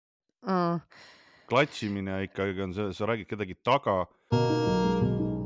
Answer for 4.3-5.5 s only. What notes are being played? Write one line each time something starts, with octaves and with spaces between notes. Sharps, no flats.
B2 A#3
D#4
B1
G#3
B2
D#4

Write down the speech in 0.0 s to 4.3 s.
oh.. klatšimine ikkagi on see, sa räägid kedagi taga